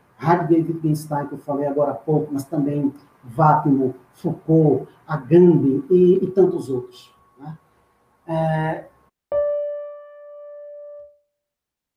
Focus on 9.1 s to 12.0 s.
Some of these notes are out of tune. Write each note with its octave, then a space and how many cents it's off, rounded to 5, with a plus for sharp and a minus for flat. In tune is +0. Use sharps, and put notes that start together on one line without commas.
D5 -10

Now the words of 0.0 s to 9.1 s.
Heidegger Wittgenstein, que eu falei agora há pouco, mas também Vátimo, Foucault, Agamben e, e tantos outros. Né? É,